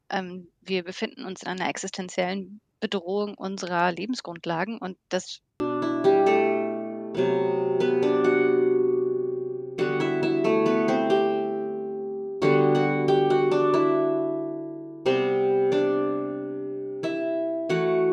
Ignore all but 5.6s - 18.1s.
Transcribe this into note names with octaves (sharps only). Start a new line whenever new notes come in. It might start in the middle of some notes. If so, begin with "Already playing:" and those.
Already playing: B2 D4
E4
G3 G4
A3 A4
C3 F#3 B3
B3 B4
D4 D5
F#4 F#5
D3 G3 B3 F#4 F#5
E4 E5
E4 E5
A3 A4
B3 B4
C4 C5
G4 G5
D3 G3 B3 F#4 F#5
F#4 F#5
G4 G5
F#4 F#5
D4 D5
E4 E5
C3 G3 B3 C4 C5
D4 D5
E4 E5
E3 A3 F#4 F#5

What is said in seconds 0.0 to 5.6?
Ähm, wir befinden uns in einer existenziellen Bedrohung unserer Lebensgrundlagen und das